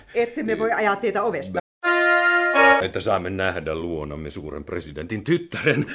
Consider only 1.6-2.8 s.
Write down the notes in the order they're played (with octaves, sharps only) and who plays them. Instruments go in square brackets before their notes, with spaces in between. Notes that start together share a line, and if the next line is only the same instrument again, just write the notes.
[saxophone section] F4 [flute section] D#5
[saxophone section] C#4 [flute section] A#4 D5